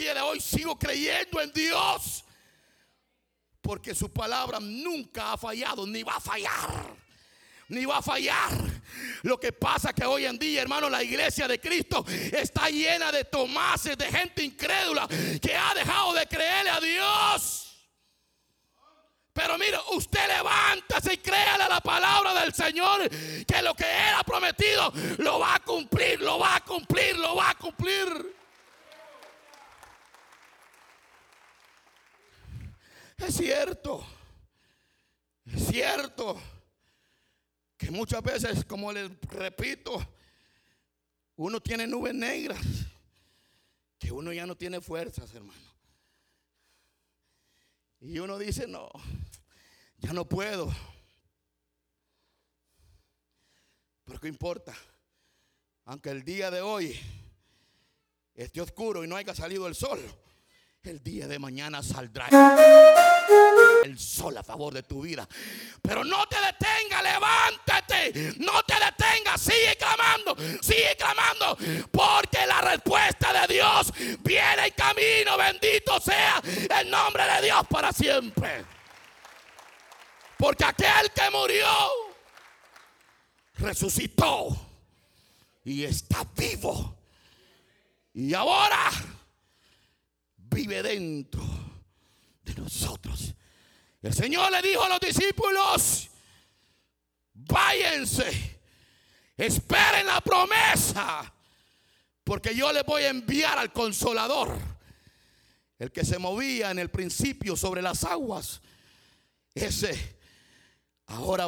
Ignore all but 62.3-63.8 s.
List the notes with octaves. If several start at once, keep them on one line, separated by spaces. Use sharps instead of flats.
C#4
D#5
F5
G#4
A#4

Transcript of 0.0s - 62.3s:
día de hoy sigo creyendo en Dios. Porque su palabra nunca ha fallado, ni va a fallar. Ni va a fallar. Lo que pasa que hoy en día, hermano, la iglesia de Cristo está llena de tomases, de gente incrédula que ha dejado de creerle a Dios. Pero mire, usted levántase y créale la palabra del Señor que lo que ha prometido lo va a cumplir, lo va a cumplir, lo va a cumplir. Es cierto, es cierto que muchas veces, como les repito, uno tiene nubes negras, que uno ya no tiene fuerzas, hermano. Y uno dice, no, ya no puedo. Pero ¿qué importa? aunque el día de hoy esté oscuro y no haya salido el sol, el día de mañana saldrá